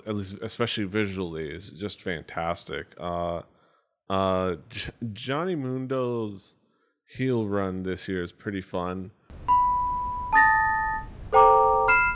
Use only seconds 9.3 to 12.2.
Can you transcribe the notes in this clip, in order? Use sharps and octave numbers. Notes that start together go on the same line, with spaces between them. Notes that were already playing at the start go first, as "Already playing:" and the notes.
B5
A5 D#6 A6 A#6
A4 C5 G5 A#5 D6
B5 F6 C7 E7